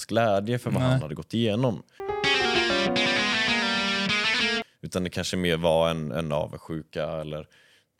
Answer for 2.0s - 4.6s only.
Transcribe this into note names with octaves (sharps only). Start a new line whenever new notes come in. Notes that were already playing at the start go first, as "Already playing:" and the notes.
Already playing: G4
G#4
C#4 G4
C4
A#3 F#4
A#3 F4
G3 C#4
B3
G#3
G3
G#3
A3
G#3 A#3
G3
G#3
A3
B3
A3 A#3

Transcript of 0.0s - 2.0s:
glädje för vad Nej. han hade gått igenom.